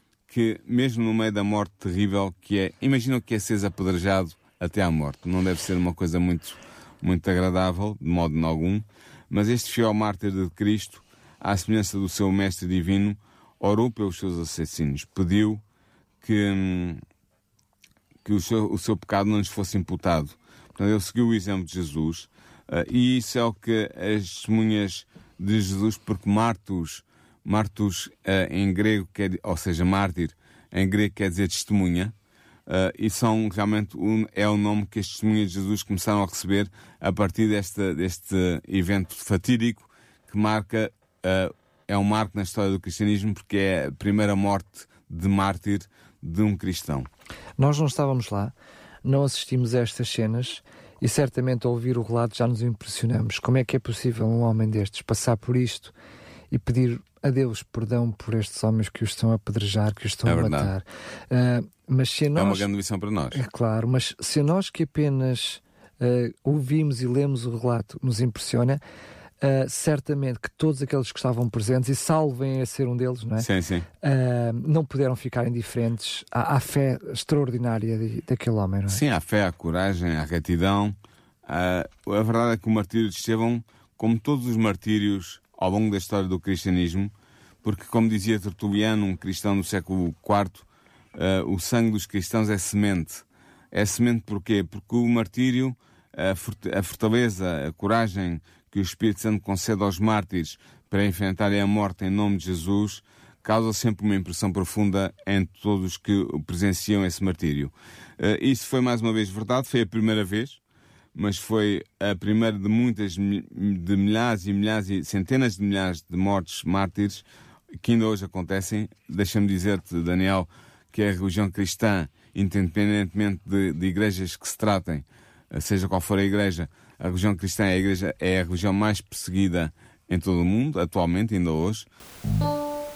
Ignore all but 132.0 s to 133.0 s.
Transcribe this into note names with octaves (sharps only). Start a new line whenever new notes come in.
G#1
D4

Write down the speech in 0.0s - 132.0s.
que, mesmo no meio da morte terrível, que é, imagina que é ser apedrejado até à morte. Não deve ser uma coisa muito, muito agradável, de modo algum, mas este fiel mártir de Cristo, à semelhança do seu mestre divino, orou pelos seus assassinos, pediu que, que o, seu, o seu pecado não lhes fosse imputado. Portanto, ele seguiu o exemplo de Jesus, uh, e isso é o que as testemunhas de Jesus, porque Martus, Martus uh, em grego, quer, ou seja, mártir, em grego quer dizer testemunha, uh, e são realmente um, é o nome que as testemunhas de Jesus começaram a receber a partir deste, deste evento fatídico que marca uh, é um marco na história do cristianismo porque é a primeira morte de mártir de um cristão. Nós não estávamos lá, não assistimos a estas cenas e certamente ao ouvir o relato já nos impressionamos. Como é que é possível um homem destes passar por isto e pedir a Deus perdão por estes homens que os estão a apedrejar, que os estão é a matar? Uh, mas se nós, é uma grande lição para nós. É claro, mas se nós que apenas uh, ouvimos e lemos o relato nos impressiona, Uh, certamente que todos aqueles que estavam presentes, e salvem a ser um deles, não é? Sim, sim. Uh, não puderam ficar indiferentes à, à fé extraordinária de, daquele homem, não é? Sim, à fé, à coragem, à retidão. Uh, a verdade é que o martírio de Estevão, como todos os martírios ao longo da história do cristianismo, porque, como dizia Tertuliano, um cristão do século IV, o sangue dos cristãos é semente. É semente porquê? Porque o martírio, a fortaleza, a coragem, que o Espírito Santo concede aos mártires para enfrentarem a morte em nome de Jesus, causa sempre uma impressão profunda em todos que presenciam esse martírio. Uh, isso foi mais uma vez verdade, foi a primeira vez, mas foi a primeira de muitas, de milhares e milhares e centenas de milhares de mortes mártires que ainda hoje acontecem. Deixa-me dizer-te, Daniel, que a religião cristã, independentemente de, de igrejas que se tratem, seja qual for a igreja, a religião cristã é a, igreja, é a religião mais perseguida em todo o mundo, atualmente, ainda hoje.